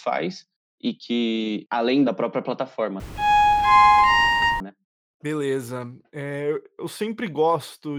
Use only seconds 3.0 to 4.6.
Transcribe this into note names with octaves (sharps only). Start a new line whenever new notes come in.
G#5
G#5 C6
A#5